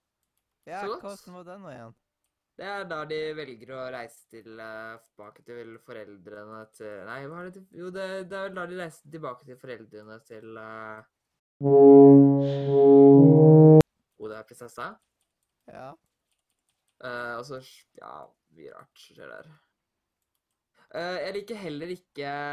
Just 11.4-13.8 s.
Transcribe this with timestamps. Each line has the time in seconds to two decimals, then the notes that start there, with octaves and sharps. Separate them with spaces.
11.63 C#3
12.65 C#3
13.17 D#3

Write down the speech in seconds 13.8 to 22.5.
Oda prinsessa. Ja. Uh, og så Ja, mye rart skjer der. Uh, jeg liker heller ikke